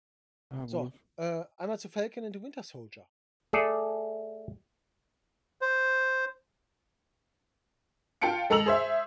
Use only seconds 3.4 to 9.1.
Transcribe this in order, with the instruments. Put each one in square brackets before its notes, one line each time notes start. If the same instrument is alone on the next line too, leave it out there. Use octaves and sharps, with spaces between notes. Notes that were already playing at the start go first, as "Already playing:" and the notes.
[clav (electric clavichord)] A3 G#4 A4 D5
[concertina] C5
[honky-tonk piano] F4 F5 G5 A5 C#7 D7
G#3 A4 A#5 E6 F7 F#7
G#4 C5 E5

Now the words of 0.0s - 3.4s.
Ja, So, äh, einmal zu Falcon and the Winter Soldier.